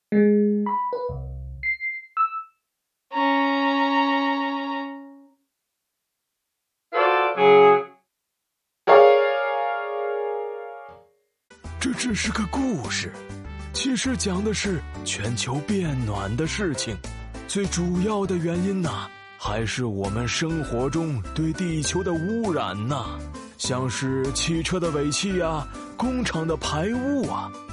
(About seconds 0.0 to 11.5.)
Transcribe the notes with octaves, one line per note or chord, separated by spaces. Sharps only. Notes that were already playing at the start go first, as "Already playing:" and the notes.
G#3
B5
B4
C2
C7
E6
C#4 A#5
F4 F#4 A4 B4 C5 D5
C#3 F#3 G#4
G#4 A#4 C#5 D5 F5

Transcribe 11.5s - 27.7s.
这只是个故事，其实讲的是全球变暖的事情。最主要的原因呢，还是我们生活中对地球的污染呢？像是汽车的尾气呀、工厂的排污啊，